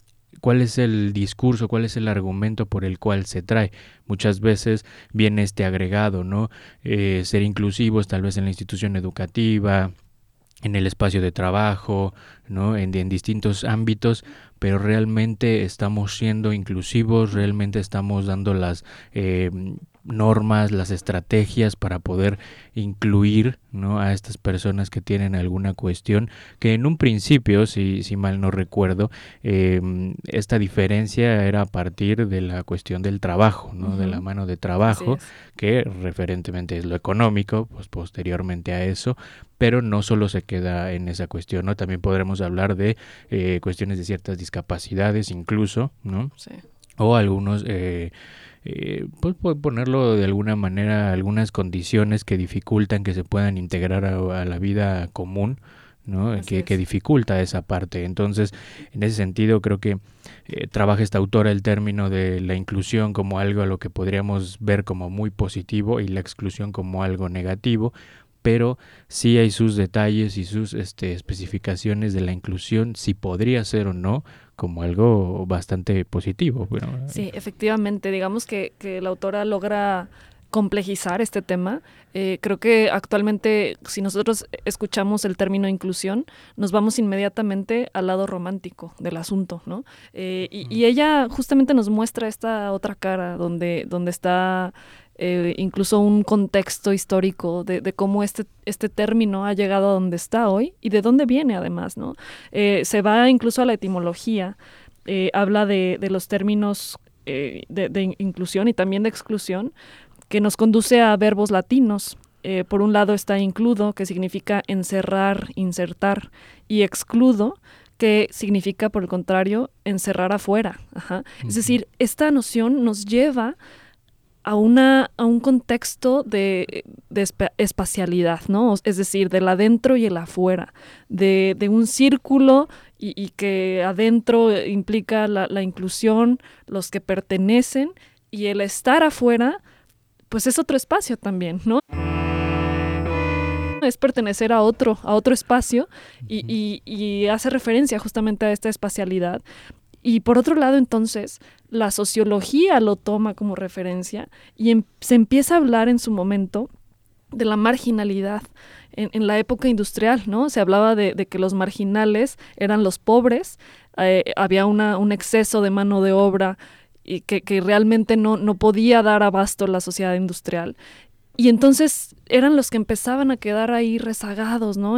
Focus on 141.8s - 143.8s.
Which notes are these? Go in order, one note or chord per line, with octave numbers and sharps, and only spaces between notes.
E2 D3 E3 B3
D#3 D4 B4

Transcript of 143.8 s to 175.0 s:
Es pertenecer a otro, a otro espacio y, y, hace referencia justamente a esta espacialidad. Y por otro lado, entonces, la sociología lo toma como referencia y em, se empieza a hablar en su momento de la marginalidad en, la época industrial, ¿no? Se hablaba de, que los marginales eran los pobres, eh, había un exceso de mano de obra y que, que realmente no, no podía dar abasto la sociedad industrial y entonces eran los que empezaban a quedar ahí rezagados, ¿no?